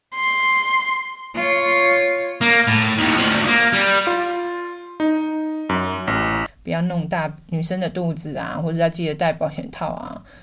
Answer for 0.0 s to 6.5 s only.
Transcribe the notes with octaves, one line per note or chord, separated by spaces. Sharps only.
C6
F4 C#5
A#3
A2
D#2 A2
D2 F3
A#3
G3
F4
D#4
F#2
A1